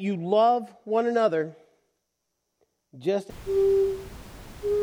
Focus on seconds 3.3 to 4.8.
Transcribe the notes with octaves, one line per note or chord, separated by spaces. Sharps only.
G4
G#4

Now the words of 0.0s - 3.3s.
you love one another just